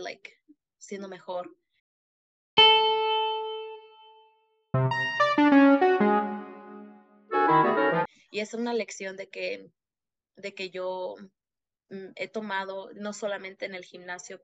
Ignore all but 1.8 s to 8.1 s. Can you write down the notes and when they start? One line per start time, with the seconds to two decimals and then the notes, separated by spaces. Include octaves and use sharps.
2.58 A4
4.74 C3
4.91 A#5
5.20 D5
5.38 D4
5.52 C#4
5.81 F#4
6.00 G#3
7.31 C2 D4 F#4 A4 G#5
7.47 D#3 E4
7.63 G3 A3 B3 F#4 G#4
7.75 C#4 D#4 A4 A#4
7.91 E3 F3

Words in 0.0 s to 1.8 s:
like siendo mejor.